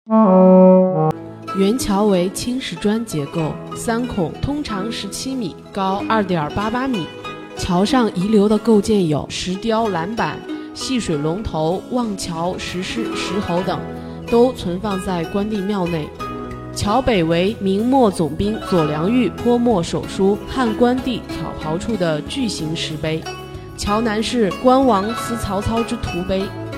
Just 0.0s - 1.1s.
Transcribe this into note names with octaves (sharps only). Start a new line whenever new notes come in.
A3
F#3
D#3